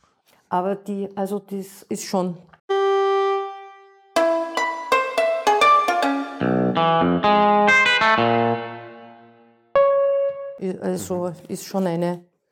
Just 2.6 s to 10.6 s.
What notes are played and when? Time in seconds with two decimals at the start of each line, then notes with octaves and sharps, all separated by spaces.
2.70 G4
4.16 E4
4.57 B5
4.92 C5
5.18 E5
5.47 G#4
5.61 D5
5.88 F4
6.02 C#4
6.41 B1
6.77 E3
7.01 F2
7.24 G#3
7.68 C5
7.86 B4
8.01 A3
8.18 A#2
9.76 C#5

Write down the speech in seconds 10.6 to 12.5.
also ist schon eine,